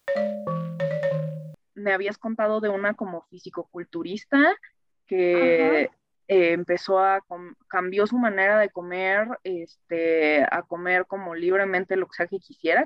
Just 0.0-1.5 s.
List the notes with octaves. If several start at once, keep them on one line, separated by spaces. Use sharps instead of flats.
C#5
G#3 D5
E3
D#3 C#5
D5
C#5
D#3